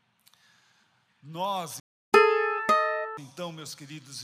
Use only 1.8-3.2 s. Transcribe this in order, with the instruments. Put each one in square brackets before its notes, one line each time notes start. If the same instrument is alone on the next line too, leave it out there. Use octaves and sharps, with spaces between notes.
[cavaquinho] G#4 [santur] A4
[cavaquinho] D#5